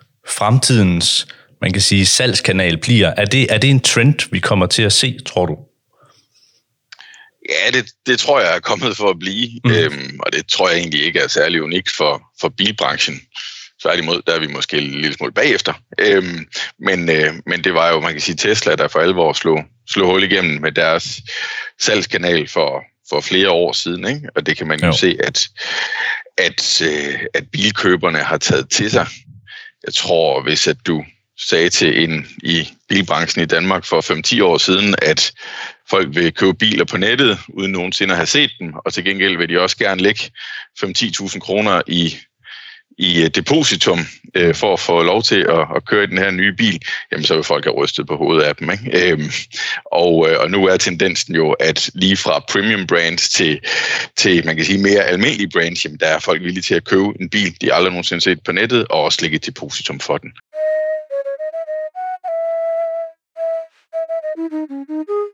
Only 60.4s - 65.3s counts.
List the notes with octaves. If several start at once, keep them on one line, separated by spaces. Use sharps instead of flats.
D#5
C#5
C#5
D#5
E5
D#5
F#5
F#5
E5
E5
E5
E5
D#5
E4
D#4
C#4
D#4
G#4